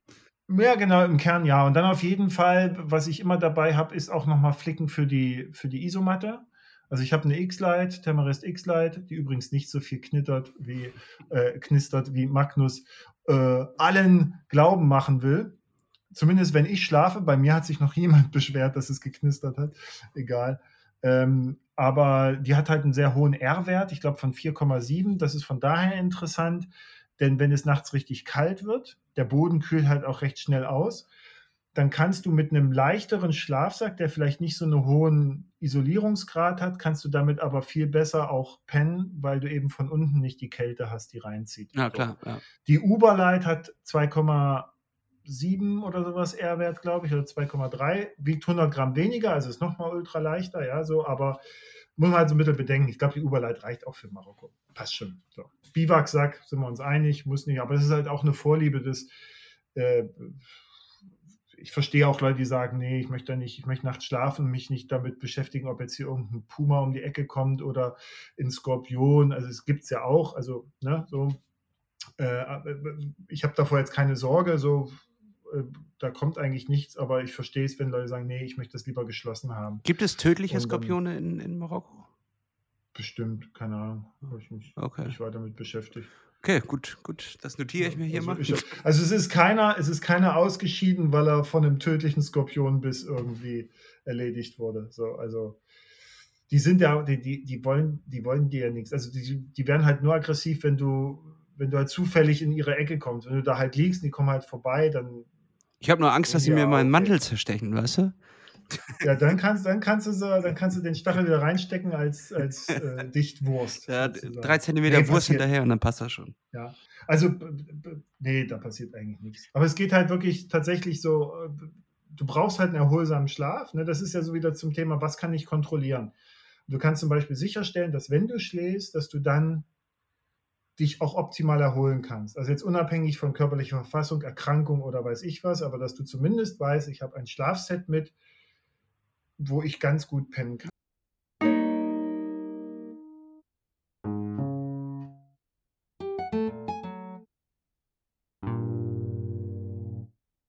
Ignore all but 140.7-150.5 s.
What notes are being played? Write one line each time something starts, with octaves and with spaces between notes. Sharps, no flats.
G3 A#3 D#4 C#5
G#2
C#3
G4
F#5
A3
A#2
G#5
F#3
G2 A#2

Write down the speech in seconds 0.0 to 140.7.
Ja, genau, im Kern ja. Und dann auf jeden Fall, was ich immer dabei habe, ist auch nochmal Flicken für die, für die Isomatte. Also ich habe eine X-Lite, Tamarest X-Lite, die übrigens nicht so viel knittert wie, äh, knistert wie Magnus äh, allen Glauben machen will. Zumindest wenn ich schlafe. Bei mir hat sich noch niemand beschwert, dass es geknistert hat. Egal. Ähm, aber die hat halt einen sehr hohen R-Wert, ich glaube von 4,7. Das ist von daher interessant, denn wenn es nachts richtig kalt wird, der Boden kühlt halt auch recht schnell aus, dann kannst du mit einem leichteren Schlafsack, der vielleicht nicht so einen hohen Isolierungsgrad hat, kannst du damit aber viel besser auch pennen, weil du eben von unten nicht die Kälte hast, die reinzieht. Ja, klar. Ja. Die Uberlight hat 2,7 oder sowas R-Wert, glaube ich, oder 2,3, wiegt 100 Gramm weniger, also ist nochmal ultra leichter, ja, so, aber muss man halt so ein bisschen bedenken. Ich glaube, die Uberlight reicht auch für Marokko. Passt schon. So. Biwaksack, sind wir uns einig, muss nicht, aber es ist halt auch eine Vorliebe des. Äh, ich verstehe auch Leute, die sagen, nee, ich möchte da nicht, ich möchte nachts schlafen und mich nicht damit beschäftigen, ob jetzt hier irgendein Puma um die Ecke kommt oder ein Skorpion. Also es gibt es ja auch. Also, ne, so. Äh, ich habe davor jetzt keine Sorge, so äh, da kommt eigentlich nichts, aber ich verstehe es, wenn Leute sagen, nee, ich möchte das lieber geschlossen haben. Gibt es tödliche dann- Skorpione in, in Marokko? Bestimmt, keine Ahnung, habe ich mich Okay. nicht weiter damit beschäftigt. Okay, gut, gut. Das notiere ich mir hier also, mal. ich, also es ist keiner, es ist keiner ausgeschieden, weil er von einem tödlichen Skorpionbiss irgendwie erledigt wurde. So, also die sind ja, die, die, die wollen, die wollen dir ja nichts. Also die, die werden halt nur aggressiv, wenn du, wenn du halt zufällig in ihre Ecke kommst. Wenn du da halt liegst und die kommen halt vorbei, dann, Ich habe nur Angst, dass sie Ja, mir meinen okay. Mantel zerstechen, weißt du? ja, dann kannst, dann kannst du so, dann kannst du den Stachel wieder reinstecken als, als äh, Dichtwurst. Ja, sozusagen. drei Zentimeter Nee, Wurst passiert. hinterher und dann passt das schon. Ja, also, nee, da passiert eigentlich nichts. Aber es geht halt wirklich tatsächlich so, äh, du brauchst halt einen erholsamen Schlaf. Ne? Das ist ja so wieder zum Thema, was kann ich kontrollieren? Du kannst zum Beispiel sicherstellen, dass wenn du schläfst, dass du dann dich auch optimal erholen kannst. Also jetzt unabhängig von körperlicher Verfassung, Erkrankung oder weiß ich was, aber dass du zumindest weißt, ich habe ein Schlafset mit, wo ich ganz gut pennen kann.